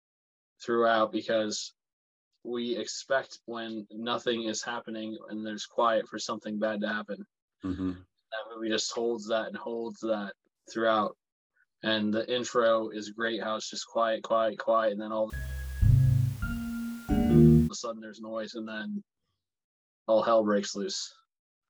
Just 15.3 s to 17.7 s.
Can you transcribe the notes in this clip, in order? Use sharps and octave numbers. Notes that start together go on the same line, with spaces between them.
C2 G#6
G#2 C3
A#3 F6
D#2 E3 G#3 D4 F#5
D#3 A#3 F4